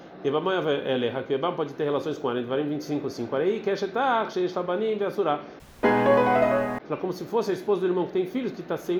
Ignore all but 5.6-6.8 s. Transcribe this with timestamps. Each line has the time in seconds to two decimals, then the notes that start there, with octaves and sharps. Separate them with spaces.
5.83 B2 G#3 D#4 G#4 B4
6.06 C#5
6.17 B4
6.26 F#5
6.35 E5
6.42 D#5
6.51 C#5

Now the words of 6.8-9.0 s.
Como se fosse a esposa do irmão que tem filhos, que está